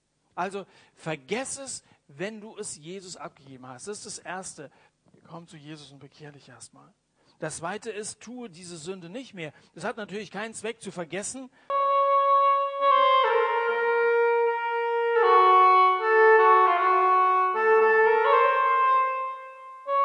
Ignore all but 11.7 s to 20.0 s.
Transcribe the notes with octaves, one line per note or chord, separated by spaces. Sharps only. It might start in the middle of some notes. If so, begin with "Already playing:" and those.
Already playing: C#5
C#5
C5
A4
A#4
A#4
A#4
A4
F#4
A4
F#4
F4
F#4
A4
A4
A#4
C#5
C5
C#5